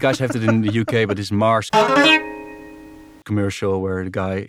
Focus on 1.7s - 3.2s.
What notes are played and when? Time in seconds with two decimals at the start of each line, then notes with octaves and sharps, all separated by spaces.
1.73 G#3
1.81 A#3
1.88 C4
1.96 C#4
2.04 D#4